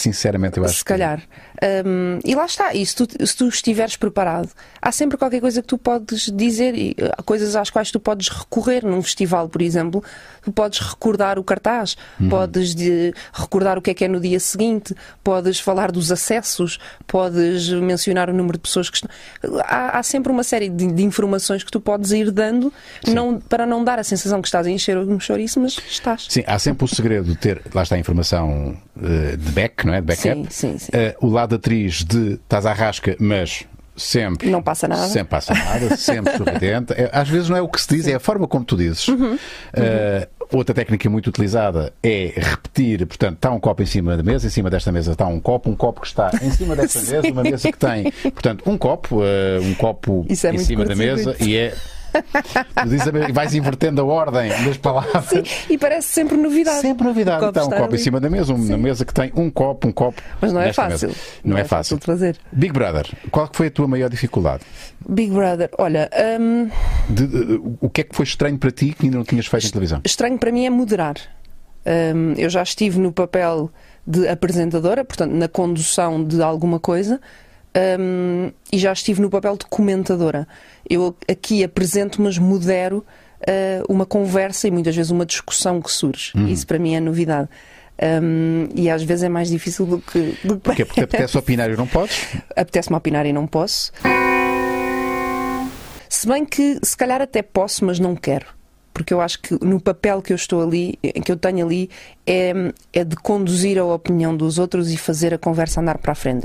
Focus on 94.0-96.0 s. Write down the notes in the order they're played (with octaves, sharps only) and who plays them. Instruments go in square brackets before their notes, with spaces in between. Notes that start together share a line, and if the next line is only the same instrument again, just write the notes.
[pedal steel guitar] C4 F#4 B4